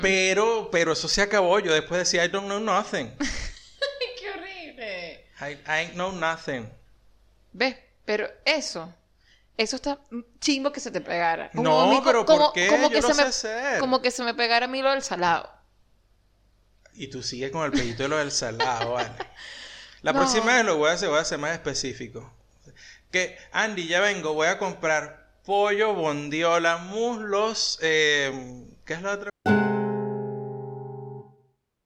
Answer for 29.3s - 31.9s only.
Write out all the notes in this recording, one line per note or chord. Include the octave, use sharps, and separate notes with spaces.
C3 G#3 A4 F#5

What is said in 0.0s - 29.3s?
Pero, pero eso se acabó. Yo después decía, I don't know nothing. ¡Qué horrible! I, I know nothing. ¿Ves? Pero eso, eso está chimbo que se te pegara. No, pero ¿por qué? Yo que lo se sé me, hacer. Como que se me pegara a mí lo del salado. Y tú sigues con el pellito de lo del salado, vale. La No. próxima vez lo voy a hacer, voy a ser más específico. Que, Andy, ya vengo, voy a comprar pollo, bondiola, muslos, eh, ¿qué es la otra